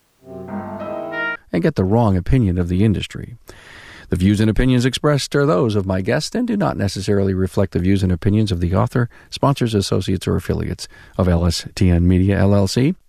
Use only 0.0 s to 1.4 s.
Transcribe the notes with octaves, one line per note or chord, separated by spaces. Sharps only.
F#2 C3
G1 C#2 A3
D#3 G#3 E4 D#5 E5 E6
A#4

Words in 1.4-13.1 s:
and get the wrong opinion of the industry. The views and opinions expressed are those of my guest and do not necessarily reflect the views and opinions of the author, sponsors, associates, or affiliates of LSTN Media LLC.